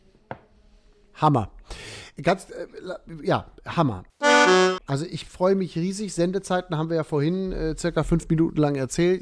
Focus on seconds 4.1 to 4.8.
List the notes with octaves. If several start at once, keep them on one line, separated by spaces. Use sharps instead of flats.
B3 D4
F#3